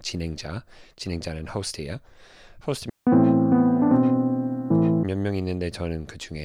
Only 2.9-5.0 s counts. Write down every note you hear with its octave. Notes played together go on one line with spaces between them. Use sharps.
B3
A2 E3 C4
B3
D4
B2 C4
A2 E3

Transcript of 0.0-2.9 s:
진행자 진행자는 호스트예요. 호스트